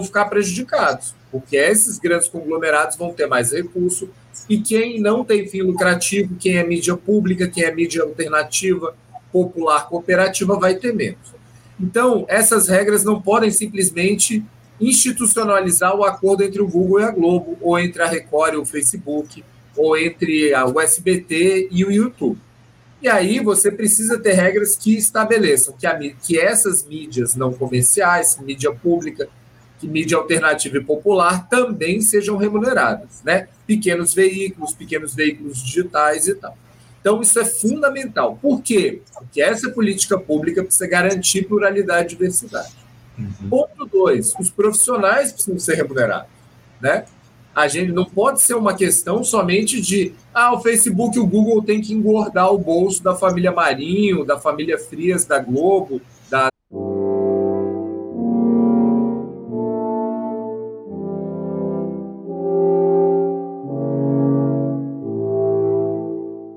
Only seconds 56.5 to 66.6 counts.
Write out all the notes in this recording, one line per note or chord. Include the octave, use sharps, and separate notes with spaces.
G2 F3 A3 E4 G4
F2 C#3 G3 A#3
A#2 A3 D4 A4
F2 E3 G3
F3 C#4 G4
C#3 E3 A#3 C#4
A2 E3 A3 E4 G4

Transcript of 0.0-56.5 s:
ficar prejudicados, porque esses grandes conglomerados vão ter mais recurso e quem não tem fim lucrativo, quem é mídia pública, quem é mídia alternativa, popular, cooperativa, vai ter menos. Então, essas regras não podem simplesmente institucionalizar o acordo entre o Google e a Globo, ou entre a Record e o Facebook, ou entre a USBT e o YouTube. E aí você precisa ter regras que estabeleçam que, a, que essas mídias não comerciais, mídia pública, que mídia alternativa e popular também sejam remuneradas, né? Pequenos veículos, pequenos veículos digitais e tal. Então, isso é fundamental. Por quê? Porque essa política pública precisa garantir pluralidade e diversidade. Uhum. Ponto dois, os profissionais precisam ser remunerados. Né? A gente não pode ser uma questão somente de ah, o Facebook e o Google têm que engordar o bolso da família Marinho, da família Frias da Globo, da,